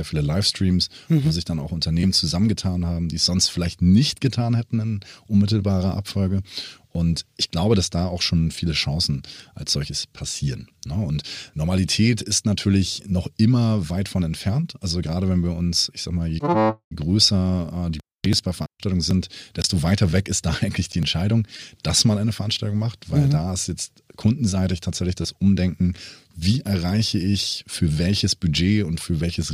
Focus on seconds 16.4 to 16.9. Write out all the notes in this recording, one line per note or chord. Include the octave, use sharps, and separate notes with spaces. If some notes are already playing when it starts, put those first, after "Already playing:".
D3
F3
A2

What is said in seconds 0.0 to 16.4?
viele Livestreams, wo sich dann auch Unternehmen zusammengetan haben, die es sonst vielleicht nicht getan hätten in unmittelbarer Abfolge. Und ich glaube, dass da auch schon viele Chancen als solches passieren. Ne? Und Normalität ist natürlich noch immer weit von entfernt. Also gerade wenn wir uns, ich sag mal, je